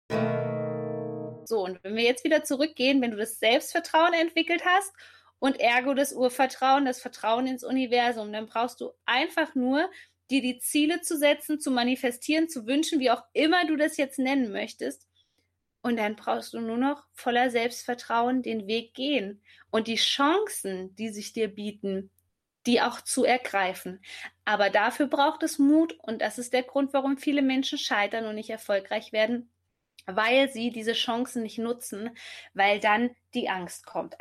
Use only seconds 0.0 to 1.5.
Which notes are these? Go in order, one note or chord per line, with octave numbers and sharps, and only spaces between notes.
B2 D#3 A3 A#3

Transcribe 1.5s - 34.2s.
So, und wenn wir jetzt wieder zurückgehen, wenn du das Selbstvertrauen entwickelt hast und ergo das Urvertrauen, das Vertrauen ins Universum, dann brauchst du einfach nur dir die Ziele zu setzen, zu manifestieren, zu wünschen, wie auch immer du das jetzt nennen möchtest. Und dann brauchst du nur noch voller Selbstvertrauen den Weg gehen und die Chancen, die sich dir bieten, die auch zu ergreifen. Aber dafür braucht es Mut und das ist der Grund, warum viele Menschen scheitern und nicht erfolgreich werden, weil sie diese Chancen nicht nutzen, weil dann die Angst kommt.